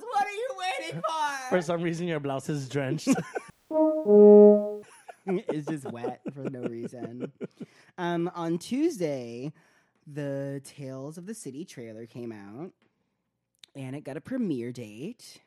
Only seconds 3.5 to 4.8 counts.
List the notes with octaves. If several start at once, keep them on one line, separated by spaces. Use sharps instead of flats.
D#4
G#3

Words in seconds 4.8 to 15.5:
it's just wet for no reason. Um, on Tuesday, the Tales of the City trailer came out, and it got a premiere date.